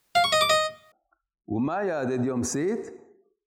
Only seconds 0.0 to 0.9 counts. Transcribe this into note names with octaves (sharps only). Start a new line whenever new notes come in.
F5
C#6
D#5
D6
D#5